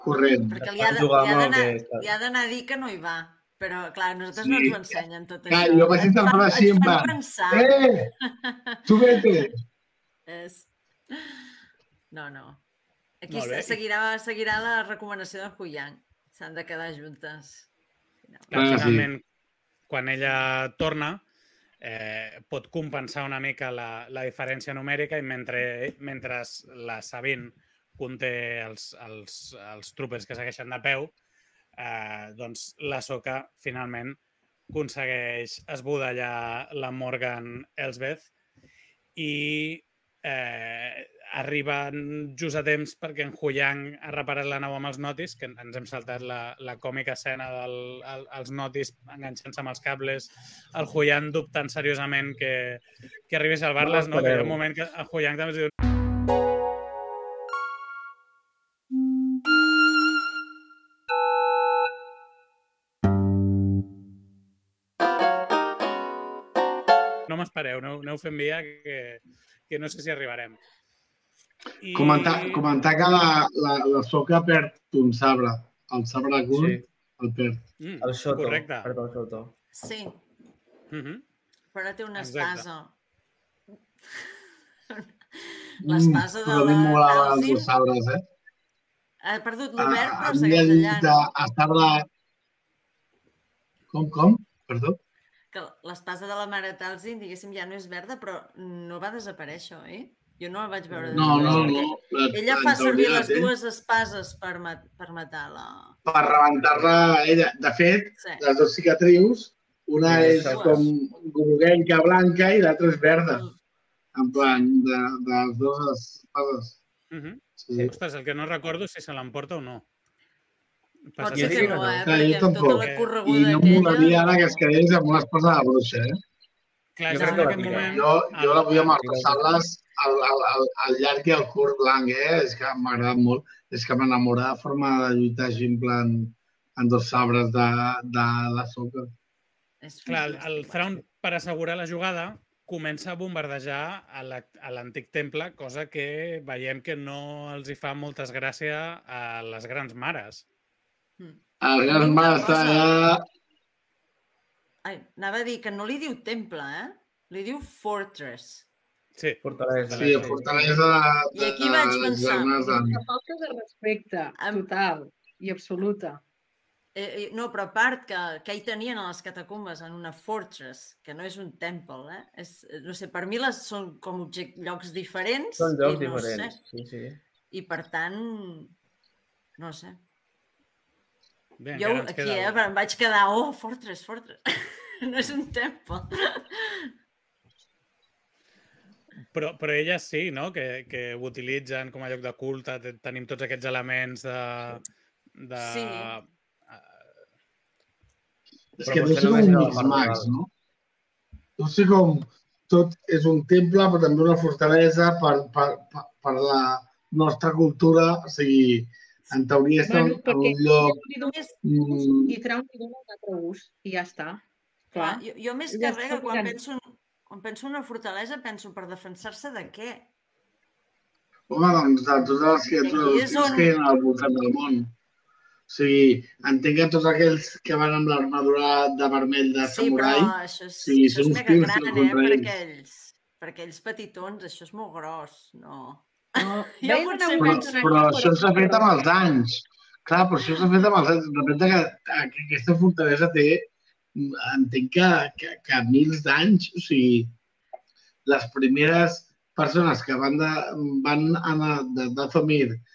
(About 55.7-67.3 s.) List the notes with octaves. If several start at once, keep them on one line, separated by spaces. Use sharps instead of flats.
B1 G2 B3
G#4 B4 C#5 F#5 G#5 A#5
C#6 F6
C4
D#4 F6
B4 G#5 A5 E6
G2
B3 C4 E4 F4 G4
F#3 F#4 C#5 F5
D#4 G4 A#4
G#3 B3 C#4 E4 F#4
C4 D4 F#4 A#5
A4 C#5 F5 F#5 A5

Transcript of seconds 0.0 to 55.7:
corrent. Perquè li ha de- Jugar li ha d'anar a dir que no hi va. Però, clar, nosaltres Sí. no ens ho ensenyen tot Clar, això. jo vaig Et interpretar fan- així, et en fan plan, pensar. Eh! Tu vete! És... No, no. Aquí seguirà, seguirà la recomanació de Huyang. S'han de quedar juntes. No. Clar, Ah, sí. finalment, quan ella torna, eh, pot compensar una mica la, la diferència numèrica i mentre, mentre la Sabine conté els, els, els tropes que segueixen de peu, eh, doncs la Soca finalment aconsegueix esbudellar la Morgan Elsbeth i eh, arriben just a temps perquè en Huyang ha reparat la nau amb els notis, que ens hem saltat la, la còmica escena dels el, els notis enganxant-se amb els cables, el Huyang dubtant seriosament que, que arribi a salvar-les, No no, que un moment que el Huyang també ens diu